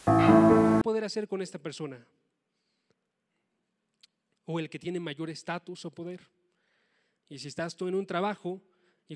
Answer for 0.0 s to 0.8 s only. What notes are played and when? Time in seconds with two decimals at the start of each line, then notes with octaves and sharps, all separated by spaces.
0.07 A1
0.28 A2
0.50 A3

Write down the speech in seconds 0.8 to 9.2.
poder hacer con esta persona. O el que tiene mayor estatus o poder. Y si estás tú en un trabajo y